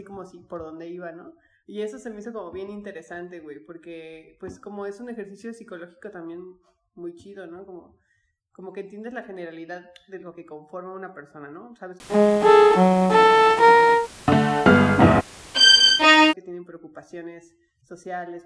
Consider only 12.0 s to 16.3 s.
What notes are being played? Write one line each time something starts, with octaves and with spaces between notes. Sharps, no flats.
G#3
G#4 A4
F#3
A4
A#4
D3 A3
G1 G#3 B3 F6
A#1 E2 G#2 C3
G6
D#4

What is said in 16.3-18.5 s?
que tienen preocupaciones sociales,